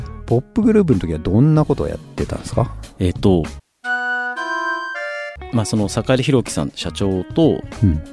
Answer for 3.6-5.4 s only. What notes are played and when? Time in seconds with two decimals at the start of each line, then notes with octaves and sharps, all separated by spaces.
3.84 B3 F#6
4.36 E4 F4 G6
4.95 D5 F5 F6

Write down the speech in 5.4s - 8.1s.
まあその坂井宏樹さん社長とうん。